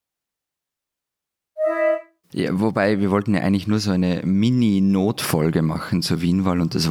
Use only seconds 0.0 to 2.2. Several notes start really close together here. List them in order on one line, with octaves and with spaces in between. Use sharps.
D#5 E5 E4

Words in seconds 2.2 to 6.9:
Ja, wobei, wir wollten ja eigentlich nur so eine Mini-Notfolge machen zur Wienwahl und das